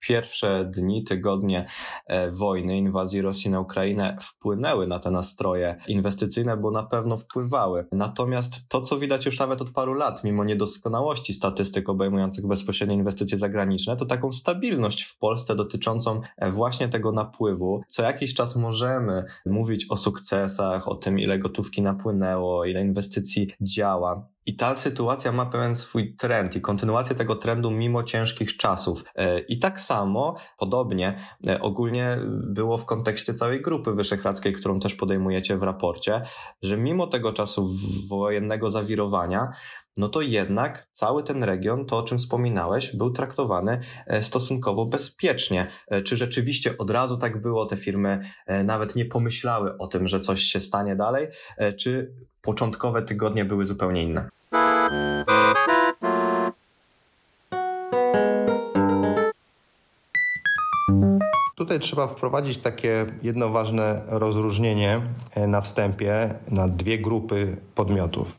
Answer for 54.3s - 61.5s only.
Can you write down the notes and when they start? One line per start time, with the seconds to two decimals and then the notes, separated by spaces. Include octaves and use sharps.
54.53 A#3 E4 G#4 A4 B4
54.88 D2 G6
55.28 A2 B4 C5 D6 D#6
55.55 G#4 C#5 D#6 G6
55.67 E4 F4 B4 A#5
56.03 F#3 A3 A#3 F4
57.52 F#4
57.92 B3
58.14 G#3
58.47 A#4
58.75 G2
58.89 A#4
59.03 G#3
59.17 A4
60.15 B6
60.46 G#6
60.58 D#6
60.73 D6
60.88 G2
61.02 G3
61.21 D#5
61.33 C#6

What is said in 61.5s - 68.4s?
Tutaj trzeba wprowadzić takie jedno ważne rozróżnienie e, na wstępie na dwie grupy podmiotów.